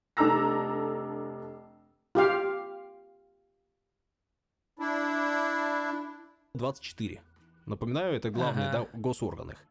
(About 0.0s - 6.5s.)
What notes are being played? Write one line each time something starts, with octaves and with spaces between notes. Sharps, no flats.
F1 D4 A4 A#5 E6 A#6
F4 G4 F5
D4 E4